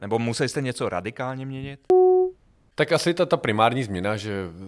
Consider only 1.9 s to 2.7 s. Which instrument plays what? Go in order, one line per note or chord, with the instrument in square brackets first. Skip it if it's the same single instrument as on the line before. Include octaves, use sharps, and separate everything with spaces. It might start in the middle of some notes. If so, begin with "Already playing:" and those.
Already playing: [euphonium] F#4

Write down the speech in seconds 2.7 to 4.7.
Tak asi ta, ta primární změna, že